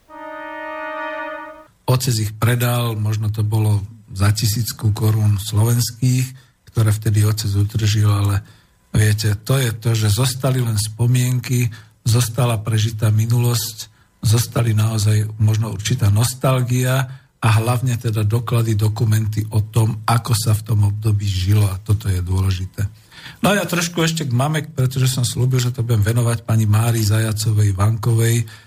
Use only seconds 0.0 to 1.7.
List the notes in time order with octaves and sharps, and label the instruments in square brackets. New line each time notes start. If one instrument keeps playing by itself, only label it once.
[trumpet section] D4 D#4 D#5